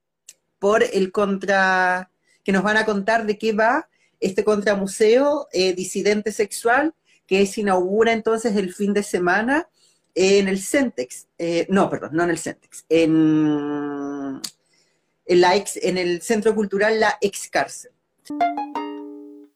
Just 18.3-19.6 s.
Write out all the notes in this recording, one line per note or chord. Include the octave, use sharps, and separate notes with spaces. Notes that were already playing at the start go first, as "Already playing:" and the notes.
Already playing: D4
F5
G#5
D4 G#4 A#5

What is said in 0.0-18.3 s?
por el contra, que nos van a contar de qué va este contramuseo disidente sexual que se inaugura entonces el fin de semana en el Centex, eh, no, perdón, no en el Centex, en, la en el Centro Cultural La Ex Cárcel.